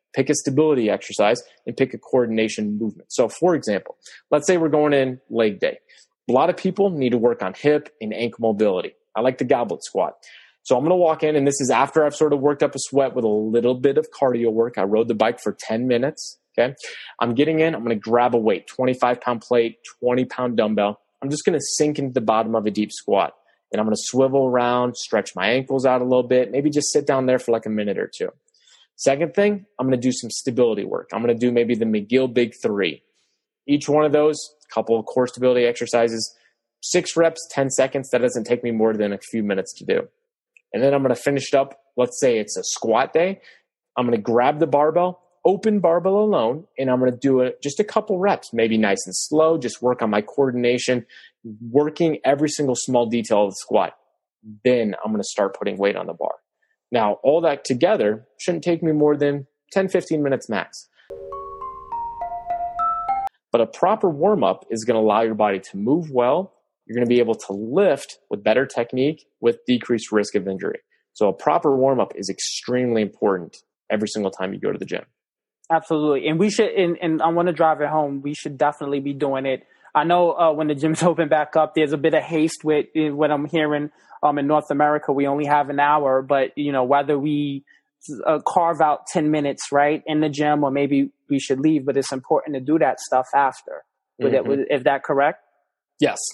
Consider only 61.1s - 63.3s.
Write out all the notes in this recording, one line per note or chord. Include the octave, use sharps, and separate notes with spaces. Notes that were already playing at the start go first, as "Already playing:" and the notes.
Already playing: G4 A#4 C#5
C#6
C6
A#5
F5
F5
E6
G5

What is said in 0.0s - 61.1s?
Pick a stability exercise and pick a coordination movement. So for example, let's say we're going in leg day. A lot of people need to work on hip and ankle mobility. I like the goblet squat. So I'm going to walk in, and this is after I've sort of worked up a sweat with a little bit of cardio work. I rode the bike for 10 minutes. Okay. I'm getting in. I'm going to grab a weight, 25 pound plate, 20 pound dumbbell. I'm just going to sink into the bottom of a deep squat. And I'm going to swivel around, stretch my ankles out a little bit, maybe just sit down there for like a minute or two. Second thing, I'm going to do some stability work. I'm going to do maybe the McGill Big Three. Each one of those, a couple of core stability exercises, six reps, 10 seconds. That doesn't take me more than a few minutes to do. And then I'm going to finish it up. Let's say it's a squat day. I'm going to grab the barbell, open barbell alone, and I'm going to do it just a couple reps, maybe nice and slow, just work on my coordination, working every single small detail of the squat. Then I'm going to start putting weight on the bar. Now, all that together shouldn't take me more than 10, 15 minutes max.